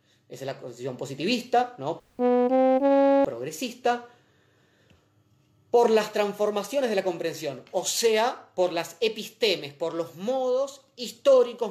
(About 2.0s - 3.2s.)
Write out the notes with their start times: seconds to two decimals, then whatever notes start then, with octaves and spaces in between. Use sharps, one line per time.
2.19 B3
2.50 C4
2.81 C#4